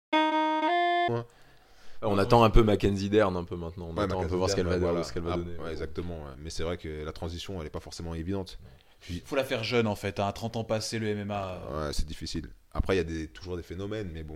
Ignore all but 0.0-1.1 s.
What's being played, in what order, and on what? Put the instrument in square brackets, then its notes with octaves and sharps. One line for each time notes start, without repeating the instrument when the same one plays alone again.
[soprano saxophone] D#4
D#4
D#4
F4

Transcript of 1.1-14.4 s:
Hein. On attend un peu Mackenzie Dern un peu maintenant. On attend un peu voir ce qu'elle va, ce qu'elle va ah, donner. exactement. Mais c'est vrai que la transition, elle n'est pas forcément évidente. Il faut la faire jeune en fait. Hein. À 30 ans passés, le MMA. Euh. Ouais, c'est difficile. Après, il y a des, toujours des phénomènes, mais bon.